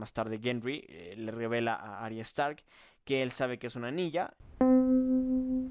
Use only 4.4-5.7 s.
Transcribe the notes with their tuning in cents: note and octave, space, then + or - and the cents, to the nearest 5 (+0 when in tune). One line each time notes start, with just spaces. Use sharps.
C4 -30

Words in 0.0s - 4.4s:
Más tarde, Gendry eh, le revela a Arya Stark que él sabe que es una niña.